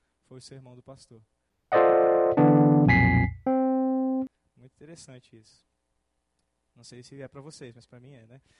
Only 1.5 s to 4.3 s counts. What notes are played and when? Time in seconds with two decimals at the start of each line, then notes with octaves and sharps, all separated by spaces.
1.72 F4 A4 C5 D5 D#5 F#5
2.37 D3 E3 B3 D4
2.86 B1 F2 A#2 G#5 B6 C7
3.47 C4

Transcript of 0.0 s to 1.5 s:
Foi o sermão do pastor.